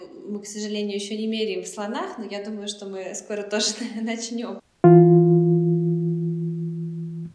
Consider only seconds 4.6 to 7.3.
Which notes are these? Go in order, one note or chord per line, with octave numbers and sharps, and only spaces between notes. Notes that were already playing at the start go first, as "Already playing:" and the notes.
E3 F4